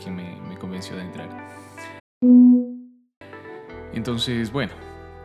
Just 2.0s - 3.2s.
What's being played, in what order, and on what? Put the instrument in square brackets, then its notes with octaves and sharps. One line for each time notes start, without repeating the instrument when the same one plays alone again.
[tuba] B3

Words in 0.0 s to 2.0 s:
quien me, me convenció de entrar.